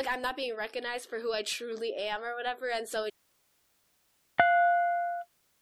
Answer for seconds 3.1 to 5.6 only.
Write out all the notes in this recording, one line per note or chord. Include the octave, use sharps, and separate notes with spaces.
F5 F#6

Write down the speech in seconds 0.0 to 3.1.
Like I'm not being recognized for who I truly am or whatever, and so it